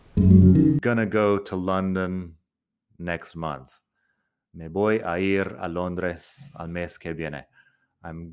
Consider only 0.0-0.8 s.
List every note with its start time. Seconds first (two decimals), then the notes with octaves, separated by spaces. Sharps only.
0.17 F#2 G#3
0.31 F#3
0.42 C#3 F#3
0.55 D#3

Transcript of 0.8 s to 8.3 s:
gonna go to London next month. Me voy a ir a Londres al mes que viene. I'm